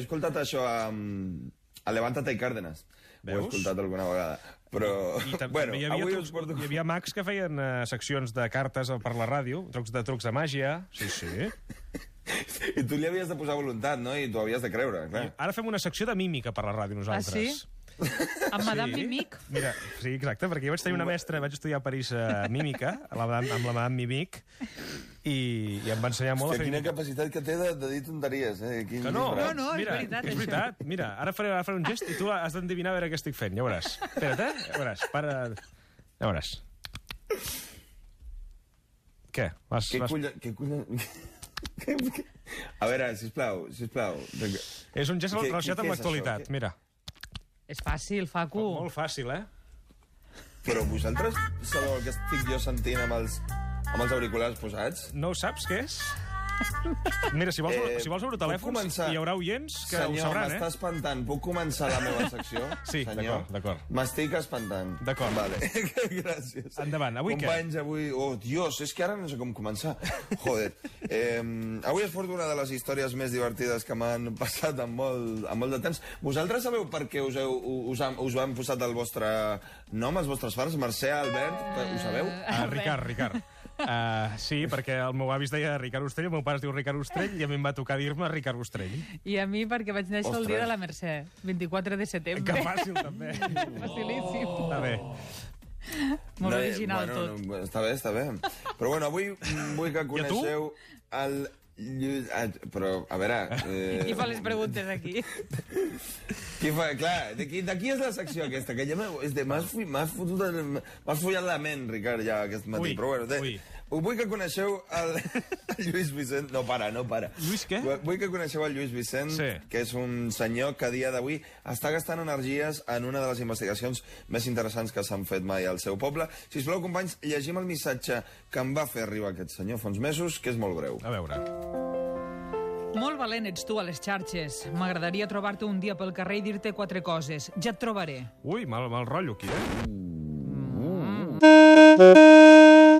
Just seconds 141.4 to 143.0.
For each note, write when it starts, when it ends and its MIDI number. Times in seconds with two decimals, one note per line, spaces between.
141.43 141.76 63
141.76 141.92 63
141.99 142.15 54
142.15 142.97 63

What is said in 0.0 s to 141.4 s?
escoltat això a, a Levántate i Cárdenas. Ho he Veus? escoltat alguna vegada. Però, I també bueno, hi, havia avui trucs, porto... hi havia mags que feien uh, seccions de cartes per la ràdio, trucs de trucs de màgia. Sí, sí. I tu li havies de posar voluntat, no? I tu havies de creure, clar. Ara fem una secció de mímica per la ràdio nosaltres. Ah, sí? Amb Madame Sí. Mimic? Mira, sí, exacte, perquè jo vaig tenir una mestra, vaig estudiar a París uh, mímica, a la, amb la Madame Mimic, i, i em va ensenyar molt Hòstia, a fer... quina capacitat que té de, de dir tonteries, eh? Quin Que no. No, no, és mira, veritat, és això. veritat. Mira, ara faré, ara faré un gest i tu has d'endevinar a veure què estic fent, ja veuràs. Espera't, eh? Ja veuràs, para... Ja veuràs. Què? Vas, Què vas... culla... Què. A veure, sisplau, sisplau. És un gest Què- relacionat amb l'actualitat, això? mira. És fàcil, Facu. Molt fàcil, eh? Però vosaltres sabeu el que estic jo sentint amb els, amb els auriculars posats? No ho saps, què és? Mira, si vols, Eh, si vols puc telèfons, començar? hi haurà oients que ho Senyor, sabran, m'està eh? espantant. Puc començar la meva secció? Sí, senyor? d'acord, d'acord. M'estic espantant. D'acord. Vale. Gràcies. Endavant, avui què? Companys, avui... Oh, Dios, és que ara no sé com començar. Joder. Eh, avui es porta una de les històries més divertides que m'han passat en molt, en molt de temps. Vosaltres sabeu per què us, heu, us, han, us van posat el vostre nom, els vostres pares? Mercè, Albert, ho sabeu? Uh, Ricard, Ricard. Uh, sí, perquè el meu avi es deia Ricard Ostrell, el meu pare es diu Ricard Ostrell, i a mi em va tocar dir-me Ricard Ostrell. I a mi perquè vaig néixer el Ostres. dia de la Mercè, 24 de setembre. Que fàcil, també. Facilíssim. Està bé. Molt No, eh, original bueno, tot. No, està bé, està bé. Però bueno, avui mm, vull que coneixeu el... Ah, però, a veure... Eh... Qui fa les preguntes aquí? Qui fa, clar, d'aquí és la secció aquesta, que ja m'ha és de- m'has fotut m'has follat la ment, Ricard, ja aquest matí. Ui, però bueno, de, ui. vull que coneixeu el, el Lluís Vicent. No, para, no para. Lluís què? Vull que coneixeu el Lluís Vicent, Sí. que és un senyor que a dia d'avui està gastant energies en una de les investigacions més interessants que s'han fet mai al seu poble. Si us plau, companys, llegim el missatge que em va fer arribar aquest senyor fa uns mesos, que és molt breu. A veure. Molt valent ets tu a les xarxes. M'agradaria trobar-te un dia pel carrer i dir-te quatre coses. Ja et trobaré. Ui, mal, mal rotllo aquí, eh?